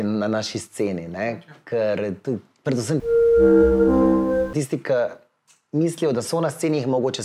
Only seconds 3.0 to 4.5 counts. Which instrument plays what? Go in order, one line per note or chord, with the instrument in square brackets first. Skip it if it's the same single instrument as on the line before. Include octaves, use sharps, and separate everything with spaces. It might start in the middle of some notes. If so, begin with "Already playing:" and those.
[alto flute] A#4
[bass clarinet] C2
C2
[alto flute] C4
C5